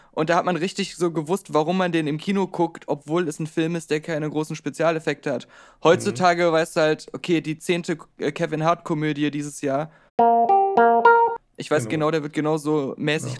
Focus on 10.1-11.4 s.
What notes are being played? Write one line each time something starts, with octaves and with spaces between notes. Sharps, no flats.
A#3
G4
A#3
A#4